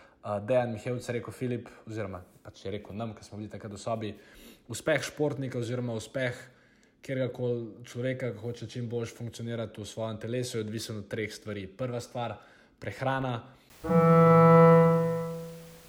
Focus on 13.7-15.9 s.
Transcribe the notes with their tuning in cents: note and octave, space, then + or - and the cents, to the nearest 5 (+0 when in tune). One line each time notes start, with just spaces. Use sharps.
E3 +5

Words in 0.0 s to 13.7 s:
Dejan Mihajlovic rekel: Filip, oziroma pač je rekel nam, ker smo bili takrat v sobi uspeh športnika, oziroma uspeh kjerkoli človeka, ki hoče čim bolj funkcionirati v svojem telesu, je odvisen od treh stvari. Prva stvar je prehrana,